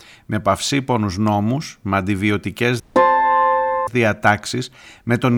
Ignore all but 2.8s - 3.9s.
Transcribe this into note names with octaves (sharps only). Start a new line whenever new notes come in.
C5 A5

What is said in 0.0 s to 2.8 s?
Με παυσίπονους νόμους, με αντιβιωτικές